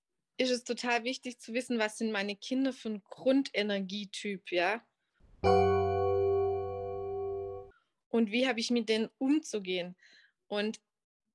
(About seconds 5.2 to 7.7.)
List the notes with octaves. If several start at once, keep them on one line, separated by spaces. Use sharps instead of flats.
F#2 G4 B4 F5 F#5 C#6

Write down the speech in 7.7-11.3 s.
und wie habe ich mit denen umzugehen. Und